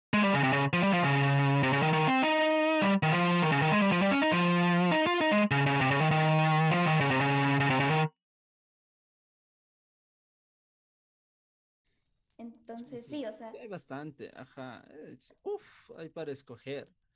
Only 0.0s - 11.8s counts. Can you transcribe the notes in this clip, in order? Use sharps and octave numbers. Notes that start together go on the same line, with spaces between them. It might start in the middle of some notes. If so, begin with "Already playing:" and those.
G#3
G3
C#3
C3
C#3
F3
G3
F3
C#3
C3
C#3
D#3
D#3
C4
D#4
G3
D#3
F3
D#3
C#3
D#3
G#3
G3
F3
G3
C#4
D#4
F3
D#4
F4
D#4
G#3
C#3
C#3
C3
C#3
D#3
D#3
F3
D#3
C#3
C3
C#3
C#3
C3
C#3
D#3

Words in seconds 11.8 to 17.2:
Entonces, sí, o sea... Hay bastante, ajá. Uf, hay para escoger